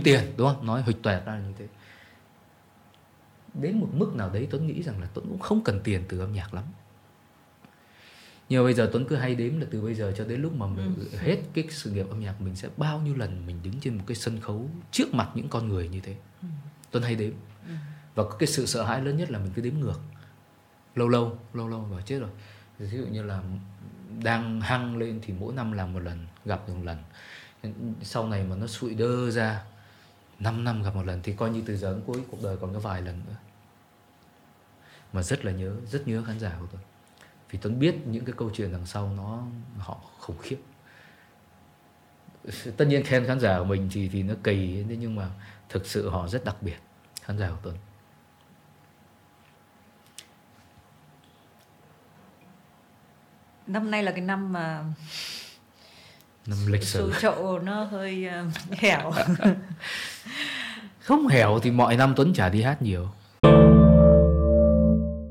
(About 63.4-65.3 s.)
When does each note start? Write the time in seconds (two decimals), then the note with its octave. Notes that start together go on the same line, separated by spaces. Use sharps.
63.43 D2 E3 A3 C5 D5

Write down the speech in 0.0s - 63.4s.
tiền đúng không? Nói huỵch toẹt ra như thế đến một mức nào đấy tuấn nghĩ rằng là tuấn cũng không cần tiền từ âm nhạc lắm nhưng mà bây giờ tuấn cứ hay đếm là từ bây giờ cho đến lúc mà mình ừ. hết cái sự nghiệp âm nhạc mình sẽ bao nhiêu lần mình đứng trên một cái sân khấu trước mặt những con người như thế ừ. tuấn hay đếm ừ. và cái sự sợ hãi lớn nhất là mình cứ đếm ngược lâu lâu lâu lâu và chết rồi ví dụ như là đang hăng lên thì mỗi năm làm một lần gặp một lần sau này mà nó sụi đơ ra 5 năm gặp một lần thì coi như từ giờ đến cuối cuộc đời còn có vài lần nữa. Mà rất là nhớ, rất nhớ khán giả của tôi. Vì Tuấn biết những cái câu chuyện đằng sau nó, họ khủng khiếp. Tất nhiên khen khán giả của mình thì thì nó kỳ nhưng mà thực sự họ rất đặc biệt, khán giả của Tuấn năm nay là cái năm mà năm lịch sử. Chậu nó hơi uh, hẻo. Không hẻo thì mọi năm Tuấn chả đi hát nhiều